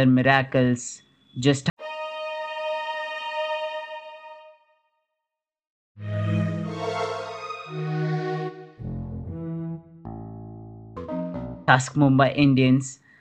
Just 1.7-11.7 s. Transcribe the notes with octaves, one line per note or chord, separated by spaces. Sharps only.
D#5 A#5
G#2 E3 D#5
A4 A#4 C5 E5 F5 C#6
D#6
D#3 F#4
F1
E3
A1
F2 B4 C6
F3 C4 D#4 D#5
B1 D5